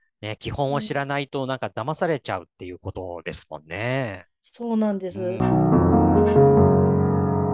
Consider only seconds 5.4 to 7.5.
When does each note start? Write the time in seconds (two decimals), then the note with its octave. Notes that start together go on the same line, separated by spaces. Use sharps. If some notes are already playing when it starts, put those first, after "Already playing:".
Already playing: B1 F#3
5.51 D#3
5.72 F2
5.92 A#3
6.15 G#3
6.36 C#3
6.57 F#2